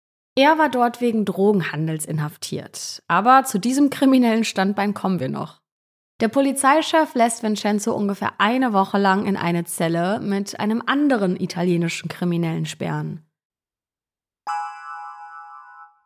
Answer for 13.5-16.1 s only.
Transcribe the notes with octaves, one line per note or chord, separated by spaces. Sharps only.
G#5 B5 C6 D6 E6 F#6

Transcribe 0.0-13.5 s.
Er war dort wegen Drogenhandels inhaftiert. Aber zu diesem kriminellen Standbein kommen wir noch. Der Polizeichef lässt Vincenzo ungefähr eine Woche lang in eine Zelle mit einem anderen italienischen Kriminellen sperren.